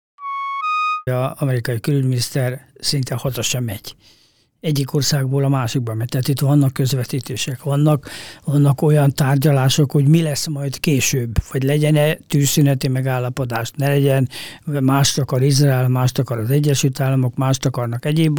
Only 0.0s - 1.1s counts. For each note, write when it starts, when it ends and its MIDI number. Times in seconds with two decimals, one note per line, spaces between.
0.21 0.58 85
0.62 0.99 87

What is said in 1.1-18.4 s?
az amerikai külügyminiszter szinte haza sem megy egyik országból a másikba megy. Tehát itt vannak közvetítések, vannak, vannak olyan tárgyalások, hogy mi lesz majd később, vagy legyen-e tűzszüneti megállapodás, ne legyen, mást akar Izrael, mást akar az Egyesült Államok, mást akarnak egyéb